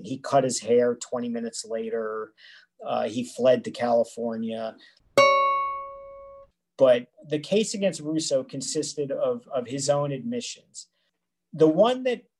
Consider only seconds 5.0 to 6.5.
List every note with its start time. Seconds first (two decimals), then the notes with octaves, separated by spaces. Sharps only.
5.18 C#5